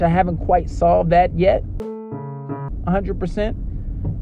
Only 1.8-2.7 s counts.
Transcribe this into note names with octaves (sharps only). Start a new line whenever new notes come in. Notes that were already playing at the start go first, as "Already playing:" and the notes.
Already playing: A3
C#3
C#3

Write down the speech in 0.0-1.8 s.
I haven't quite solved that yet,